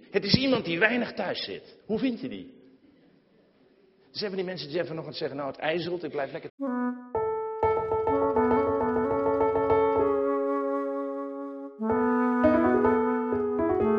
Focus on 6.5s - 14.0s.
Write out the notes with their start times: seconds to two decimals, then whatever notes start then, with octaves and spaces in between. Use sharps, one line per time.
6.59 C#4
6.67 B3
7.15 A4
7.63 A4
7.77 A4
7.91 A4
8.07 C#4 A4
8.22 A4
8.34 B3 A4
8.51 A4
8.57 C#4
8.67 A4
8.81 B3 A4
8.96 A4
9.05 C#4
9.11 A4
9.26 A4
9.40 A4
9.52 C#4 A4
9.70 A4
9.96 A4
9.99 G#4
11.79 A3
11.89 B3 A4
12.44 D#4
12.54 E4
12.64 F#4
12.74 G#4
12.85 A4
13.32 G#4
13.59 E4
13.69 F#4
13.80 A3 G#4